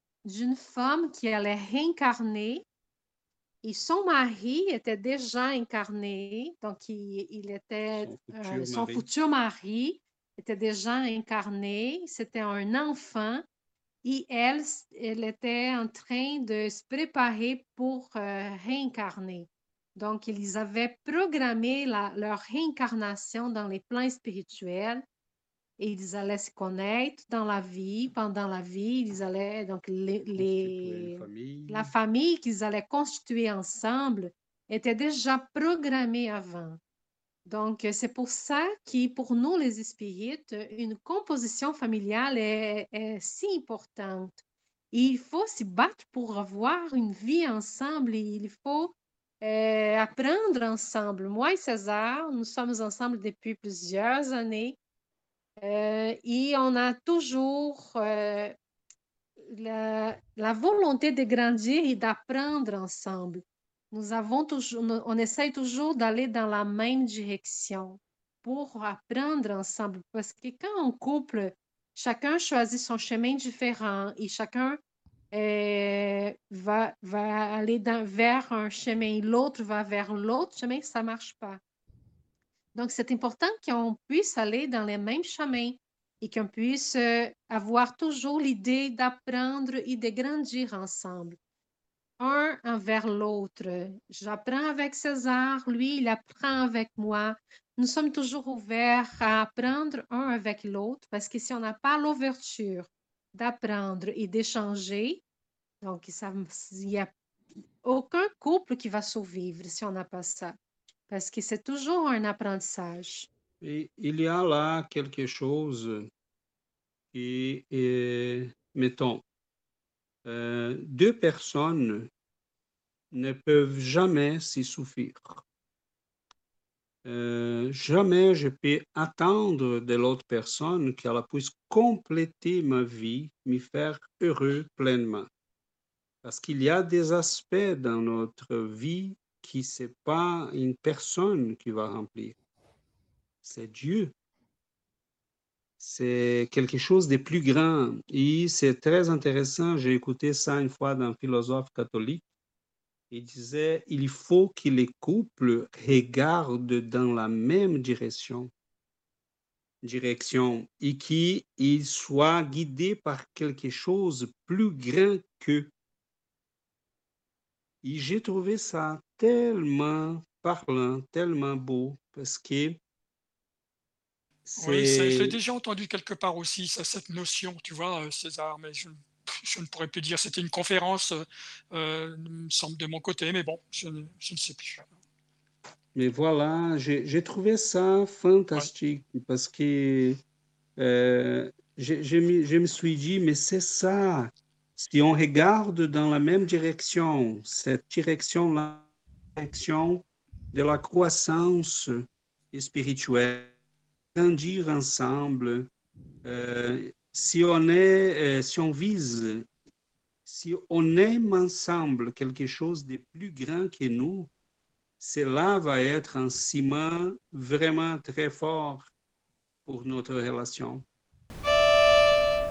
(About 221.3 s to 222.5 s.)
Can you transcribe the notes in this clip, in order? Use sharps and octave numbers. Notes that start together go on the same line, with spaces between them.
D5 E5